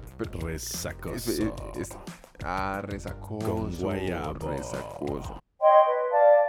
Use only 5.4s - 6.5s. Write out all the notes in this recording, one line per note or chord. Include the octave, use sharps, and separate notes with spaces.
C#5 D#5 G5 C6
B4
D5 F5 A5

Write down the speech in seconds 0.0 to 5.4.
resacoso. Es- es- es- ah, resacoso. Con guayabo. Resacoso.